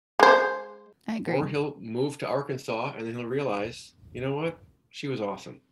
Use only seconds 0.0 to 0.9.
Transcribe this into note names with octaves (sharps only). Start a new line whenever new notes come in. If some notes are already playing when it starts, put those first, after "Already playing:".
G#3 C5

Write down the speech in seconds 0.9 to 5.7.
I agree. Or he'll move to Arkansas and then he'll realize, you know what? She was awesome.